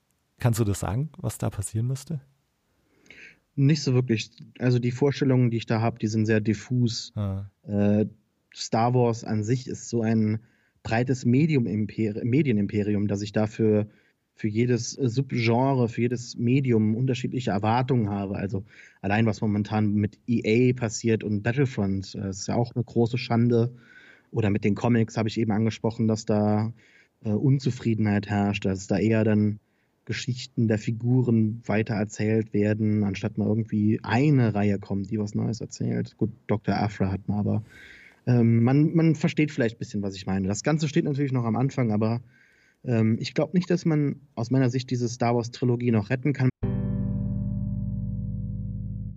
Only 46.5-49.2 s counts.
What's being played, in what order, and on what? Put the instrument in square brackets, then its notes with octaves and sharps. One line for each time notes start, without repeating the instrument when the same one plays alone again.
[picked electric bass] G#1 B2 G3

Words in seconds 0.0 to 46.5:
Kannst du das sagen, was da passieren müsste? Nicht so wirklich. Also die Vorstellungen, die ich da habe, die sind sehr diffus. Ah. Äh, Star Wars an sich ist so ein breites Medienimperium, dass ich dafür für jedes Subgenre, für jedes Medium unterschiedliche Erwartungen habe. Also allein was momentan mit EA passiert und Battlefront, äh, ist ja auch eine große Schande. Oder mit den Comics habe ich eben angesprochen, dass da äh, Unzufriedenheit herrscht, dass da eher dann Geschichten der Figuren weiter erzählt werden, anstatt mal irgendwie eine Reihe kommt, die was Neues erzählt. Gut, Dr. Afra hat man aber ähm, man, man versteht vielleicht ein bisschen, was ich meine. Das Ganze steht natürlich noch am Anfang, aber ähm, ich glaube nicht, dass man aus meiner Sicht diese Star Wars-Trilogie noch retten kann